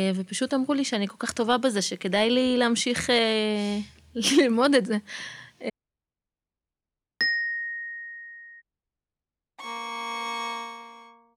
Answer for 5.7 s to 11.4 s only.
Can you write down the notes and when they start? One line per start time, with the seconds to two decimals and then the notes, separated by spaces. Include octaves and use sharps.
7.21 A#6
9.60 A#3 C#6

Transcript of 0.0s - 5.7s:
ופשוט אמרו לי שאני כל כך טובה בזה, שכדאי לי להמשיך אה, ללמוד את זה.